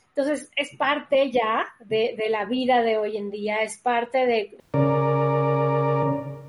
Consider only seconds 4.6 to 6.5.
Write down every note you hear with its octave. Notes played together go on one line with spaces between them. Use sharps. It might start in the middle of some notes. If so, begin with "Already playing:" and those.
C#3 A#4 D5